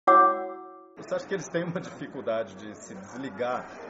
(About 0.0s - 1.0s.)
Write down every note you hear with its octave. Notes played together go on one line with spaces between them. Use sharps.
E4 F#4 C#5 F#5 D6 E6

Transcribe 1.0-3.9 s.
Você acha que eles têm uma dificuldade de se desligar